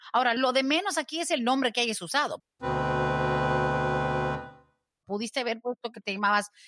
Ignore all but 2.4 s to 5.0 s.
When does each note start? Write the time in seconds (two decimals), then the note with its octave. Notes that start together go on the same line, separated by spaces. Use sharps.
2.62 D2 B2 C4 B4